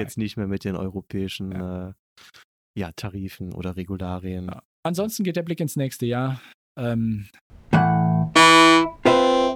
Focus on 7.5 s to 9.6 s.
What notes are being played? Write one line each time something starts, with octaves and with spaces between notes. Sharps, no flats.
A2 E3 F#5
E3 E4
C4 F4 B4 E5